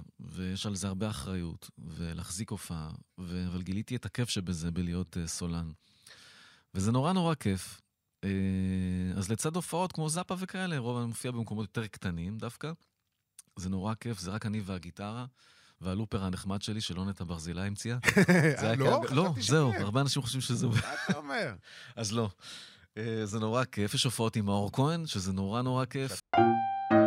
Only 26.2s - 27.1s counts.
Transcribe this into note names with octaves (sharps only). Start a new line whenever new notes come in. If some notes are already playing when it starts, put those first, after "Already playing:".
F5
A#2 G5
A2 D#5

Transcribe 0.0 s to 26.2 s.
ויש על זה הרבה אחריות, ולהחזיק הופעה, ו... אבל גיליתי את הכיף שבזה בלהיות uh, סולן. וזה נורא נורא כיף. Uh, אז לצד הופעות כמו זאפה וכאלה, רוב אני מופיע במקומות יותר קטנים דווקא. זה נורא כיף, זה רק אני והגיטרה. והלופר הנחמד שלי, שלא נטע ברזילי המציאה. לא? לא, זהו. הרבה אנשים חושבים שזה... מה אתה אומר? אז לא. אה, זה נורא כיף, יש הופעות עם מאור כהן, שזה נורא נורא כיף.